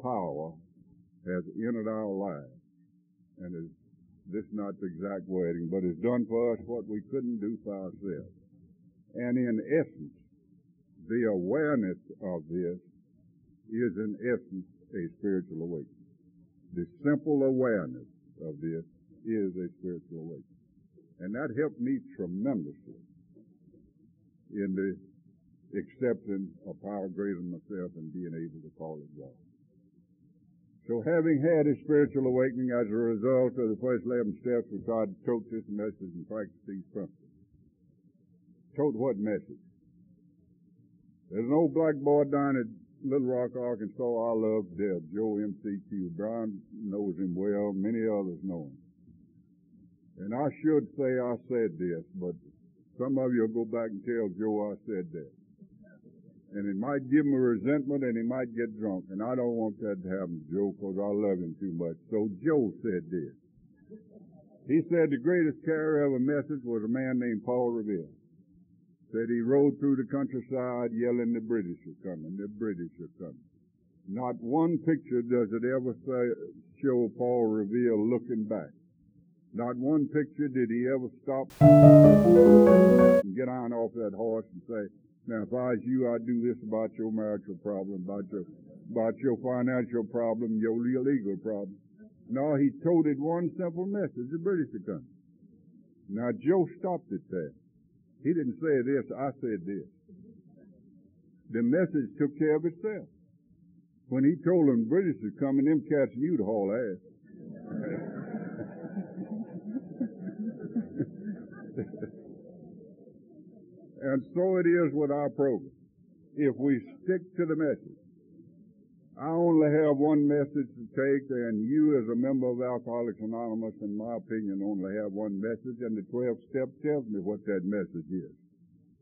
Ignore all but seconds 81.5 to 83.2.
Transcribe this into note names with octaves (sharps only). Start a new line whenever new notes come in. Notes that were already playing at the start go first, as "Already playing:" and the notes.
D3 E5
D3 D#5
G#3 D5
F3
B4
G#3
F#3 C#5
B3
C#5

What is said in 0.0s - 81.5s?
power has entered our lives and is this not the exact wording, but has done for us what we couldn't do for ourselves. And in essence, the awareness of this is in essence a spiritual awakening. The simple awareness of this is a spiritual awakening. And that helped me tremendously in the accepting a power greater than myself and being able to call it God. So having had a spiritual awakening as a result of the first 11 steps, we tried to tote this message and practice these principles. Tote what message? There's an old black boy down at Little Rock, Arkansas I love dead, Joe McQ. Brown knows him well. Many others know him. And I should say I said this, but some of you will go back and tell Joe I said that and it might give him a resentment and he might get drunk. And I don't want that to happen to Joe because I love him too much. So Joe said this. He said the greatest carrier of a message was a man named Paul Revere. Said he rode through the countryside yelling the British are coming, the British are coming. Not one picture does it ever say, show Paul Revere looking back. Not one picture did he ever stop